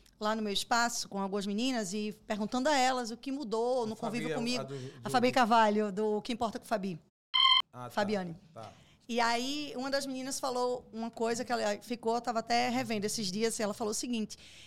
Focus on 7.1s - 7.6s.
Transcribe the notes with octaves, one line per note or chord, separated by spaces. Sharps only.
C6